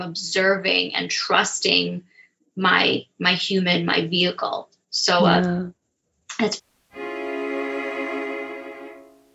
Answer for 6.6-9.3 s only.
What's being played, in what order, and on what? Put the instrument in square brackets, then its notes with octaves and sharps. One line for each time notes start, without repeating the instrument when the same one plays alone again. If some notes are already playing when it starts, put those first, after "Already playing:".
[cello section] C#4 E4 F4 G#4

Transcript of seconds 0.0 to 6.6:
observing and trusting my my human, my vehicle. So uh, yeah. that's